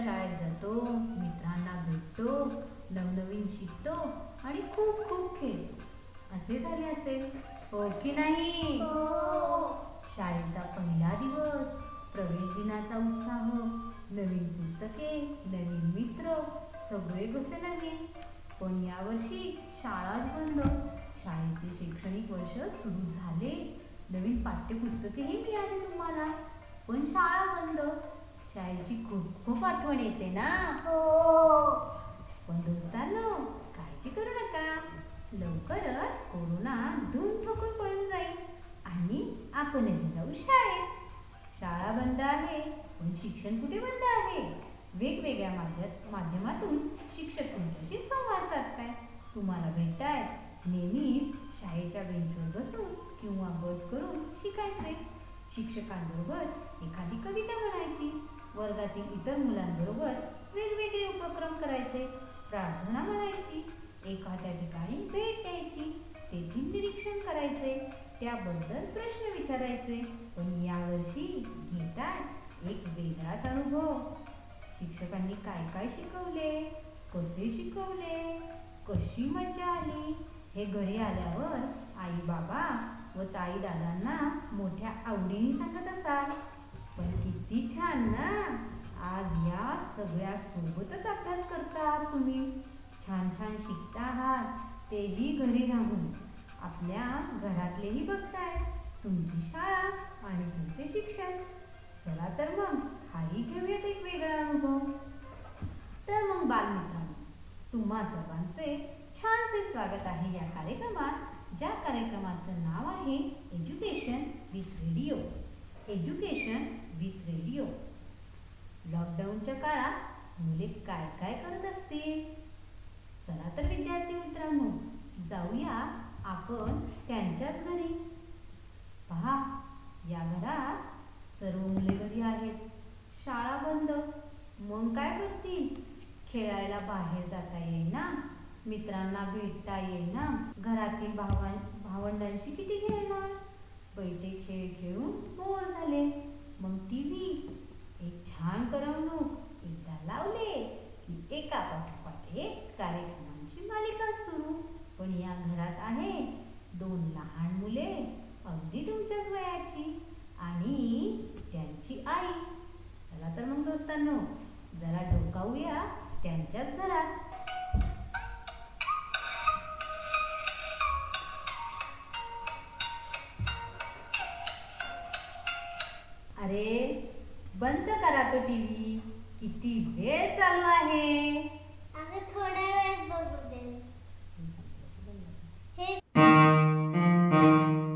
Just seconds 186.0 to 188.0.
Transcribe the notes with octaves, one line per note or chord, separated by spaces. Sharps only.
D#3
F3
D#3